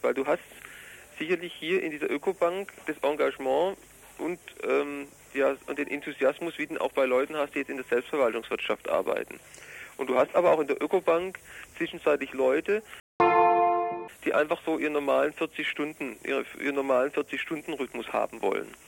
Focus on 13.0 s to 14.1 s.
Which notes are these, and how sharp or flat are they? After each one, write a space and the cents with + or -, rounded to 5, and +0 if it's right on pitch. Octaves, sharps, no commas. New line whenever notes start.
F4 +0 A4 +20